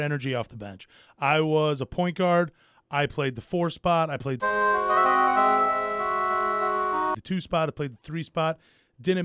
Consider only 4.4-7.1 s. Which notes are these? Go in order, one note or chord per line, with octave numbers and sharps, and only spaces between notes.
G#3 C5
F#4
D#5
E5
C4 D#5
F#5
G#3 E5
G#3
F#4
G#3
F#4
D#4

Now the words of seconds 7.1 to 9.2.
the two spot. I played the three spot. Didn't